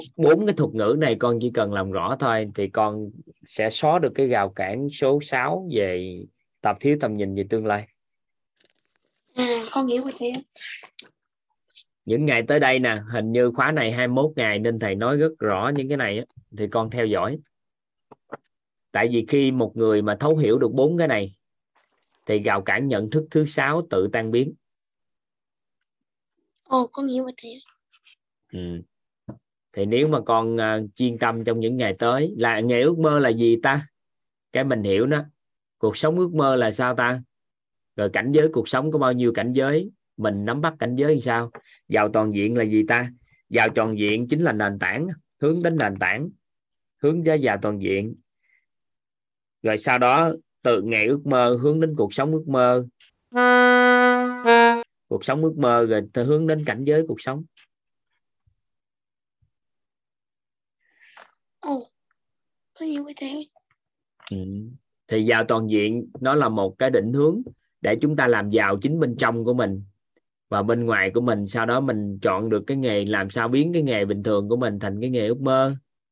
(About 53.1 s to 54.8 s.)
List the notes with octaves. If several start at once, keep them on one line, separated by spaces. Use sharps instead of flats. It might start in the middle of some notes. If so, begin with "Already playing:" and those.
B3
A#3